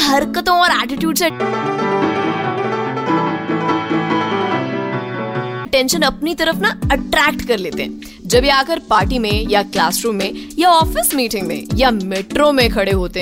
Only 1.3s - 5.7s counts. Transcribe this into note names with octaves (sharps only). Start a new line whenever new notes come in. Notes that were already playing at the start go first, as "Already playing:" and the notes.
Already playing: B2
A3 G4
A4
D3 G4
G3 A4
G4
A2 A4
G4
E3 A3
G4
B2 F#4
G4
A3
A4
C3
A4
E3 G3 B4
A4
A2
E3 A3
B4
A2 A4
E3 A3
A2 B4
A4
G3 G4
F#4
C3 E4
G3
B2
F#3 A3
B2